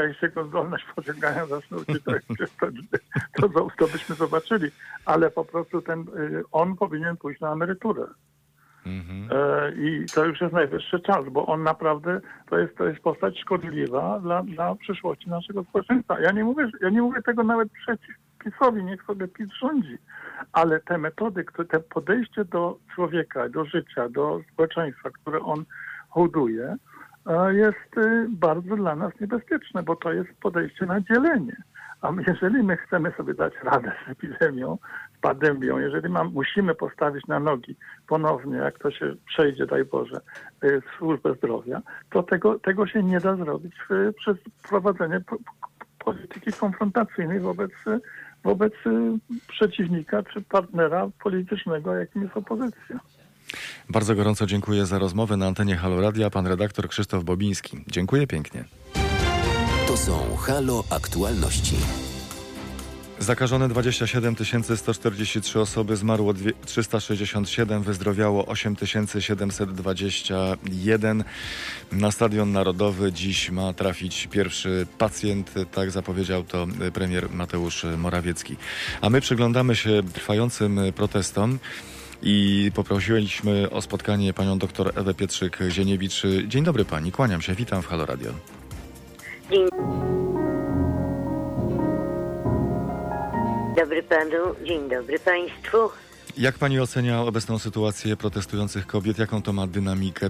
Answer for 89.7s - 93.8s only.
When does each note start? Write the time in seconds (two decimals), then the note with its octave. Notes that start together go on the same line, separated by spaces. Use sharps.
89.72 F#4
89.78 F1 F2 C#3 F#3 G#4
90.01 F#4
90.27 F4
90.36 D#4
90.45 C#4
90.67 F1 F2 C#3 F#3 C#4
90.97 C#4
91.27 D#4
91.56 C#2 C3 F3 G#3
91.72 C#4
91.79 D#4
92.01 F4
92.45 C#2 C3 F3 G#3
92.67 D#5
92.89 F5
93.11 G#5
93.22 G#5
93.33 A#1 A#2 G#3 A#5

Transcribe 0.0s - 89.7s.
jest jego zdolność pociągania za sznurki, to, jest, to, to, to byśmy zobaczyli. Ale po prostu ten, y, on powinien pójść na emeryturę. Mhm. E, I to już jest najwyższy czas, bo on naprawdę to jest, to jest postać szkodliwa dla, dla przyszłości naszego społeczeństwa. Ja nie mówię, ja nie mówię tego nawet przeciw PiSowi, niech sobie PiS rządzi. Ale te metody, te podejście do człowieka, do życia, do społeczeństwa, które on hołduje, e, jest y, bardzo dla nas niebezpieczne, bo to jest podejście na dzielenie. A jeżeli my chcemy sobie dać radę z epidemią, z pandemią, jeżeli mam, musimy postawić na nogi ponownie, jak to się przejdzie, daj Boże, y, służbę zdrowia, to tego, tego się nie da zrobić przez prowadzenie polityki konfrontacyjnej wobec wobec y, przeciwnika czy partnera politycznego, jakim jest opozycja. Bardzo gorąco dziękuję za rozmowę na antenie Halo Radia. Pan redaktor Krzysztof Bobiński. Dziękuję pięknie. To są Halo Aktualności. Zakażone 27 143 osoby, zmarło 367, wyzdrowiało 8721. Na Stadion Narodowy dziś ma trafić pierwszy pacjent, tak zapowiedział to premier Mateusz Morawiecki. A my przyglądamy się trwającym protestom i poprosiliśmy o spotkanie panią doktor Ewę Pietrzyk-Zieniewicz. Dzień dobry pani, kłaniam się, witam w Halo Radio. Dzień